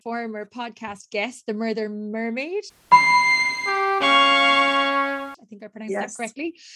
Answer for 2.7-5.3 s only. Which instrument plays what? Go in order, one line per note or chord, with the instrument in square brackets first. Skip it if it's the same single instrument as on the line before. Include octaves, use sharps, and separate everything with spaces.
[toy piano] B5 [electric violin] C7
[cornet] G4
[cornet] C#4 [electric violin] F5 C#6